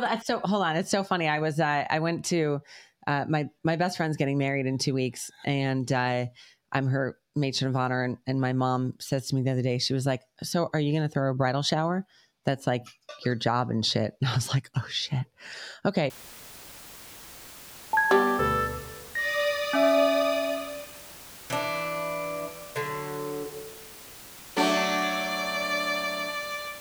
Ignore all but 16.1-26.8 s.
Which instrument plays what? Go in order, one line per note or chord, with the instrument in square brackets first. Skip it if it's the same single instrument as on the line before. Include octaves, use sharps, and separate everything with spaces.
[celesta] A5 G#6
[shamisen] G3 [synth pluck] B3 [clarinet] G4
[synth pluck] D2 B2 B4 [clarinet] A4
[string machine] D5 D#6 [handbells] A#6
[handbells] C#4 E5
[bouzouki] E3 D4
D3 F#3
[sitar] F#3 A3 D4 [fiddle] D5